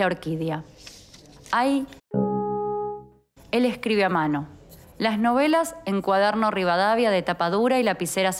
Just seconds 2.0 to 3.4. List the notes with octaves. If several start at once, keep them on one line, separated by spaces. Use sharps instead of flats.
C2 G#4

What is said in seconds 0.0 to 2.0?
la Orquídea. Ahí